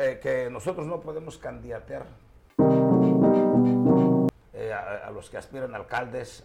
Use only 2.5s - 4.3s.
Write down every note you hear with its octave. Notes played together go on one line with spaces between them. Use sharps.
C3 D#3 G3 D#4
C3 D#3 F#3 A3
G3 B3 D#4 G4
B2 G3 B3
C3 D#3 F#3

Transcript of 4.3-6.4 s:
a, a, los que aspiran a alcaldes,